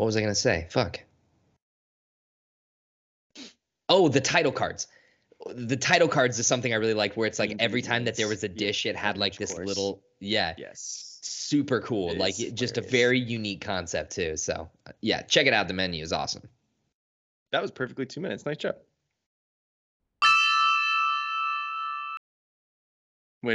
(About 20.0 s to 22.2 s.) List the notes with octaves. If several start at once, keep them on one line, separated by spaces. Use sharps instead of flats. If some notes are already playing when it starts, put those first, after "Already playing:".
D6 E6 A6 E7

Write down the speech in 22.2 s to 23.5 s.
Way